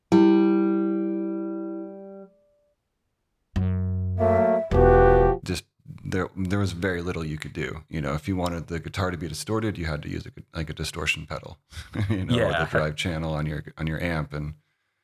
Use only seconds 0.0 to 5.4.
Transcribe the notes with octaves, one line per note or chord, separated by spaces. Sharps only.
G3 E4
F#2
F#3 A3 A#3 E5
E1 F3 B3 F#4 G4 B4